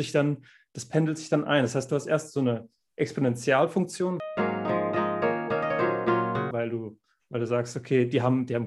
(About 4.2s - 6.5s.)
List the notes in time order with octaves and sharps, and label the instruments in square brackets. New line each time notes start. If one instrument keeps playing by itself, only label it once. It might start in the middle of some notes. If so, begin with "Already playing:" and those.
Already playing: [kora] D#5
G#2 F#3 A#3 C#4 F5
F3 G#3 D#4
F3 G#3 D#4 D#5
D#3 A#3 C#4 C#5
D#3 A#3 C#4
D#5
C#5
A#2 F#3 C#4 C5
A#2 F#3 C#4 F4
C#3 F#4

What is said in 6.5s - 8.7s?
weil du, weil du sagst, okay, die haben, die haben